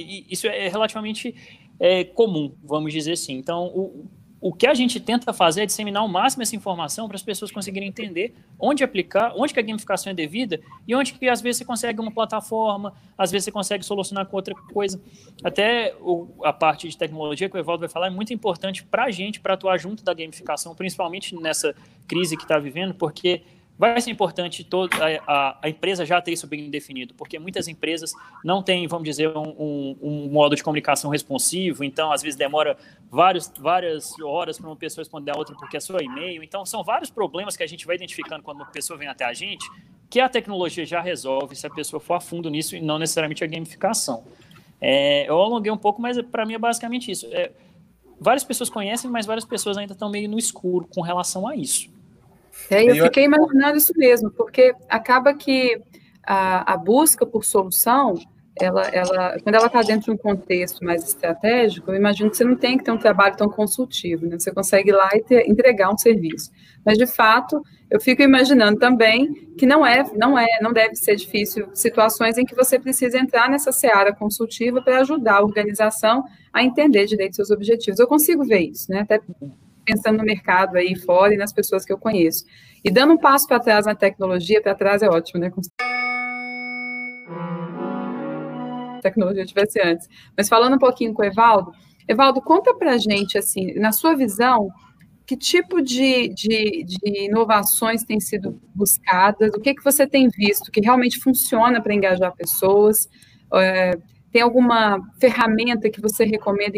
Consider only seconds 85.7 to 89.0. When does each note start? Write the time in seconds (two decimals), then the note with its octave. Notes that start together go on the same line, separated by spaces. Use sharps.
85.79 B3 C#7
87.29 E3 F3
87.73 G3 B3 C#4 F4 F#4 A4
88.13 D#3 C#4 G4
88.52 B3 B5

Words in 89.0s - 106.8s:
tecnologia tivesse antes. Mas falando um pouquinho com o Evaldo, Evaldo, conta para gente, assim, na sua visão, que tipo de, de, de, inovações têm sido buscadas? O que, que você tem visto que realmente funciona para engajar pessoas? É, Tem alguma ferramenta que você recomenda,